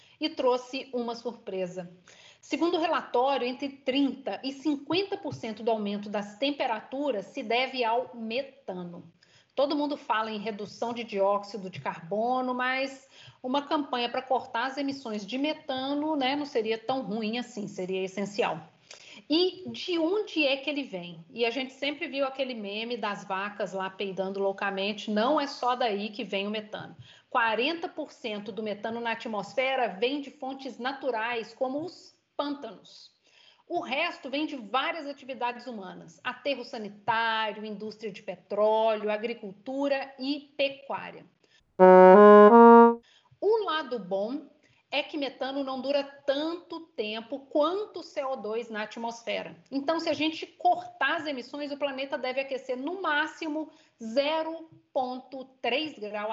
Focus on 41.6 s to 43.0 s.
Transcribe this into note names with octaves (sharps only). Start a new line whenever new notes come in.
F#3
G#3
A#3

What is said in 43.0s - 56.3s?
O lado bom é que metano não dura tanto tempo quanto CO2 na atmosfera. Então, se a gente cortar as emissões, o planeta deve aquecer no máximo 0,3 grau